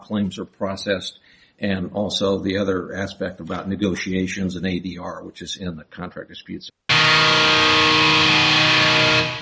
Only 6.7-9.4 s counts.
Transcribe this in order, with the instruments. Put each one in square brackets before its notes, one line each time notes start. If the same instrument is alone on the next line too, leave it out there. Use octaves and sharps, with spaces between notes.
[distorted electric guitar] B2 D#3